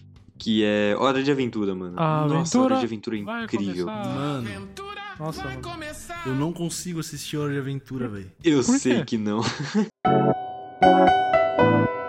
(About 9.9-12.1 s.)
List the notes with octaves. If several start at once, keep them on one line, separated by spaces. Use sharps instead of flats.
C#3 F#3 A3 E4 A4 F#5
F#3 C#4 E4 F#5
F#5
E5
A2 E3 B3 D4 B4